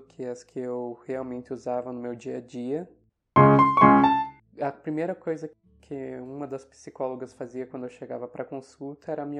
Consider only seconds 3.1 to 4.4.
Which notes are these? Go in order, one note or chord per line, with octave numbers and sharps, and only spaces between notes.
C#2 C#3 G#3 C#4 C6
C6
C#6
C#2 C#3 G#3 C#4 C6
A5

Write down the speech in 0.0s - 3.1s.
que as que eu realmente usava no meu dia a dia.